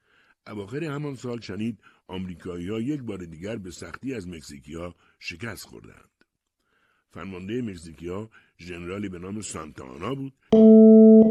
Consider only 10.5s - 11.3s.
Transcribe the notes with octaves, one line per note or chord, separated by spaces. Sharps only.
A3